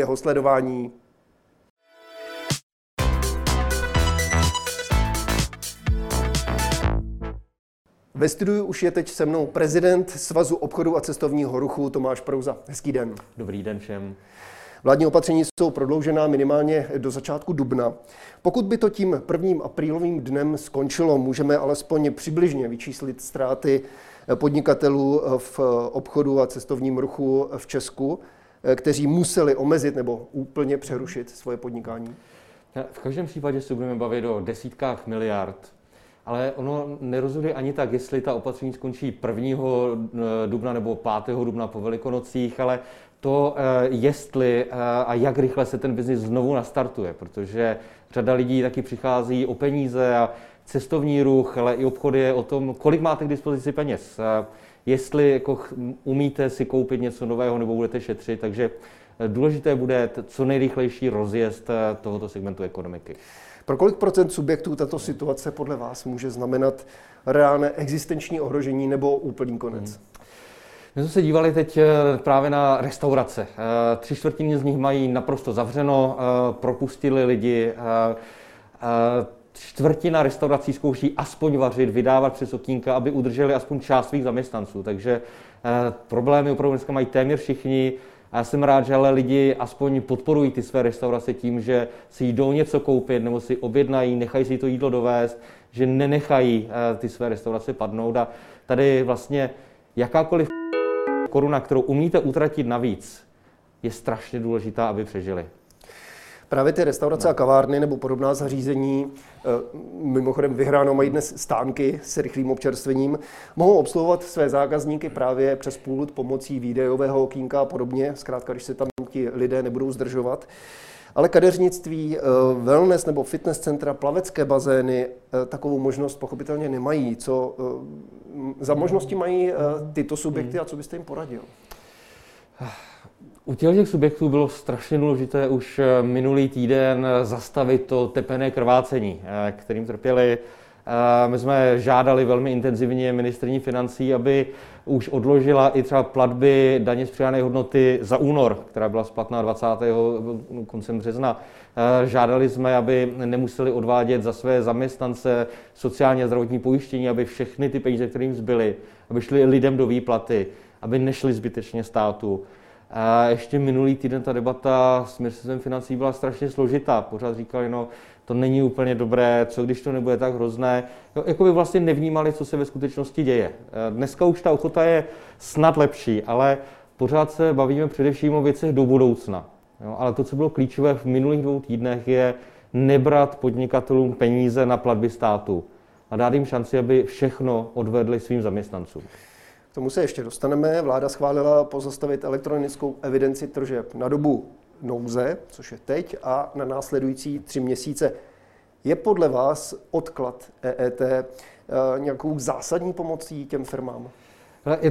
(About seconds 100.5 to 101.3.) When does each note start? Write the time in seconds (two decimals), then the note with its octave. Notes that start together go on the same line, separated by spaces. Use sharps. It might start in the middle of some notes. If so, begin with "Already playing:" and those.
Already playing: E4
100.73 G#4 B4
101.07 C#4